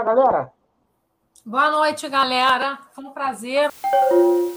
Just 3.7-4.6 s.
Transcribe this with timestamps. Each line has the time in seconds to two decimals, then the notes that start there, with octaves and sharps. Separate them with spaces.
3.84 G5
3.93 C#5
4.02 C5
4.11 F4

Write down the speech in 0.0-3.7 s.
a galera. Boa noite, galera. Foi um prazer,